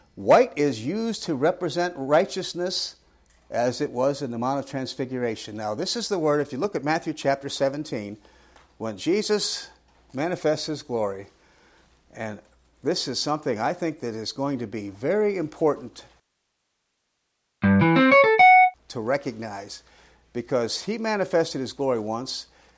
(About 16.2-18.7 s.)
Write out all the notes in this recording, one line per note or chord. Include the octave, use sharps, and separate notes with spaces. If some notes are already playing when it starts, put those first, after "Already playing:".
G2
E3
C4
C#5
A4
F#5